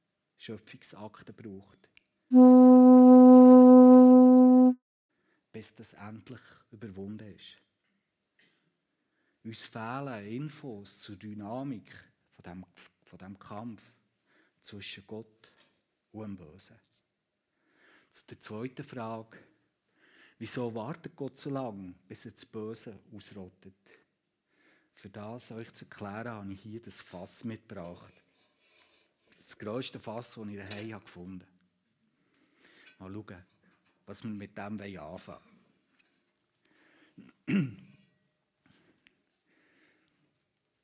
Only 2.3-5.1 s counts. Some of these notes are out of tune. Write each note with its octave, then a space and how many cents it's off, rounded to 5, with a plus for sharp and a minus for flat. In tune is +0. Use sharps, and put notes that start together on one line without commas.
B3 +40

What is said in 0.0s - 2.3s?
Schöpfungsakten braucht,